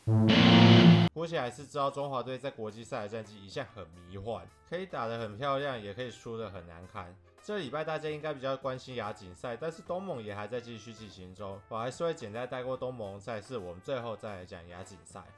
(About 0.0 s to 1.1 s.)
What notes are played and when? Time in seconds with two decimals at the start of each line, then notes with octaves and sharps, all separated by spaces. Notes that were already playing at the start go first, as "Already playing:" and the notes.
0.07 A2
0.29 F2 A#2